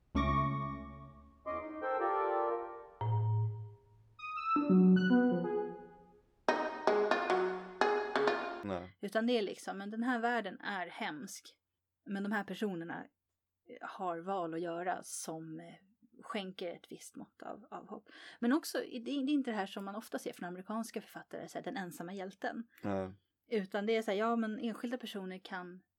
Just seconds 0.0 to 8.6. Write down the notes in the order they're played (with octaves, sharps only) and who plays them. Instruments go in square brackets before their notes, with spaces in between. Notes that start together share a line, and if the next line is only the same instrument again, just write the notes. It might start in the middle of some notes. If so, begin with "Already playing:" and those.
[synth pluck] C#2 A3 C#4 C#6 D6 A#6
[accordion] E2 C#4 D#5 C6 D6
D#4
A4 A#4 C5 G5 E6 G6
F4 G4 A4 A#4 D5
[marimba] A2
[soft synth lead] D#6
E6
D4
F#3
F#6
B3
F3
G#4
[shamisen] D#4
G#3
F4
F#3
G#4
C#3
F4